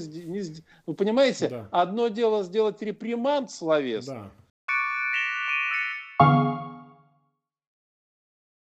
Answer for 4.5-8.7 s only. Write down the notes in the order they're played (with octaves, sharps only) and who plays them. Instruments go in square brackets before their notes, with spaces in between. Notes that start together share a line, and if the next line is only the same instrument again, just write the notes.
[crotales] C#6 D6 F#6 A6 C#7 D7
A#6 B6 E7 F7 G7
C#6 D7 D#7
E6 A6 C#7 D7
[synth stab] D3 E3 B3 G#4 F5 C#6